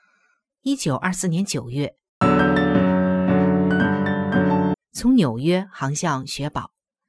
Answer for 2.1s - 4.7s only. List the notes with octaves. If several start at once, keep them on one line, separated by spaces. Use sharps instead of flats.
E2 D3 F#3 E6
G6
A6
F#2 F#3
F#2 D3 F#3
F#6
G2 D3 F#3 G6
A6
F#2 D3 F#3 G6
A5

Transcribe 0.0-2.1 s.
一九二四年九月